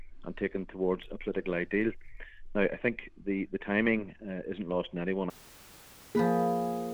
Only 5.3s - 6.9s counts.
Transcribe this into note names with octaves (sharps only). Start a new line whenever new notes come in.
F3 A#3 G#4 B4 B5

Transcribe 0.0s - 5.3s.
and taken towards a political ideal. Now, I think the, the timing uh, isn't lost on anyone.